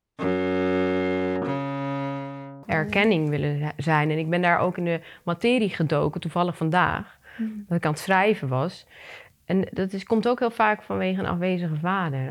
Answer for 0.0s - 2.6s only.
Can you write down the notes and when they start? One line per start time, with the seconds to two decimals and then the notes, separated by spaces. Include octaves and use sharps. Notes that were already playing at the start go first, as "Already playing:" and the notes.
0.19 F#2
1.45 C#3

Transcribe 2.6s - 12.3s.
erkenning willen zi- zijn. En ik ben daar ook in de materie gedoken, toevallig vandaag. Mm. Dat ik aan het schrijven was. En dat is, komt ook heel vaak vanwege een afwezige vader.